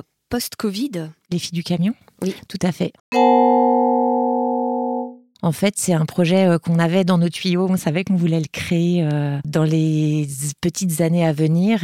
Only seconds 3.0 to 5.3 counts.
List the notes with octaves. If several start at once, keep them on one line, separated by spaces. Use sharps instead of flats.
B3 A#4 C5 F#5 G#5 A5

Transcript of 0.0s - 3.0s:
post-Covid? Les filles du camion oui, tout à fait.